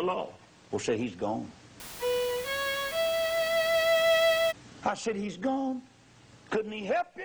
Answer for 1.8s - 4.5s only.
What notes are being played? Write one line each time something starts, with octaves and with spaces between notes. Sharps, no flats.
B4
C#5
E5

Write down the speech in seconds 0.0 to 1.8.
Law? Well, said, he's gone.